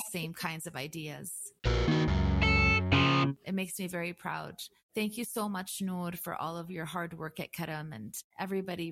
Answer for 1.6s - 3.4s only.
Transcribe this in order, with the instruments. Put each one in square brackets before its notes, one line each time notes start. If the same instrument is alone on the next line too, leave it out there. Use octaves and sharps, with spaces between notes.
[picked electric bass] A#1 [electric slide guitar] F#4 A#4 B4
[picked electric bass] D#3 [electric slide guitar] A#3 F#4
[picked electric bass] C#2 [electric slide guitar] F#2
[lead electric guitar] A4
[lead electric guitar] A#2 F3 [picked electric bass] C#3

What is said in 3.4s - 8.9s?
It makes me very proud. Thank you so much, Nour, for all of your hard work at Karam and everybody